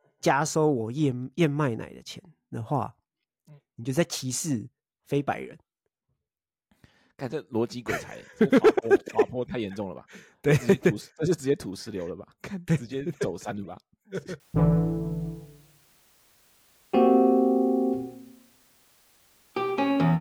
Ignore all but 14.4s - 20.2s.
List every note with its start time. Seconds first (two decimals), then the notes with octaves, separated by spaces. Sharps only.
14.54 A1 D3 E3
16.93 A#3 C4 F#4 G4
19.56 G4
19.78 C#4
20.00 E2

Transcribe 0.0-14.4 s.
加收我燕燕麦奶的钱的话，你就在歧视非白人。看这逻辑鬼才， 这滑坡滑坡太严重了吧？对，直接吐，这就直接土石流了吧？看，直接走山了吧？